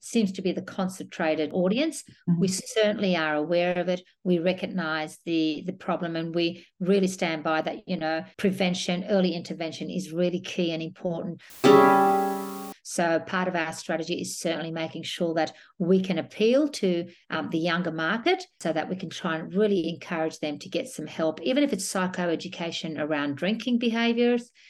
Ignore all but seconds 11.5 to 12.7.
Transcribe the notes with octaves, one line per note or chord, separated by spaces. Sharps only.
G3 C#4 G#4 E5